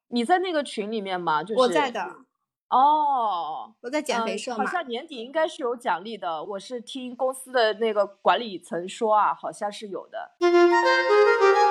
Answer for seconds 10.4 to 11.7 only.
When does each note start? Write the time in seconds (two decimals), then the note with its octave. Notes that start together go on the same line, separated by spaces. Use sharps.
10.41 F4
10.52 F4
10.71 A#5
10.84 C5
11.08 G#4
11.26 A#4
11.40 G4
11.54 G#5